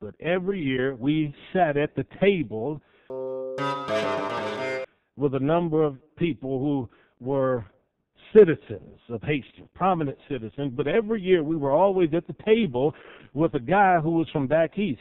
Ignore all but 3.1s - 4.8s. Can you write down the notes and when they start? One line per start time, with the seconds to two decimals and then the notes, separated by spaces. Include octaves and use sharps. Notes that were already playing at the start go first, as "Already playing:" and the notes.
Already playing: C3
3.58 C#3
3.88 G#2
4.02 G2
4.17 G2
4.30 A#2
4.37 G#2
4.57 C3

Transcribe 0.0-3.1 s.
But every year we sat at the table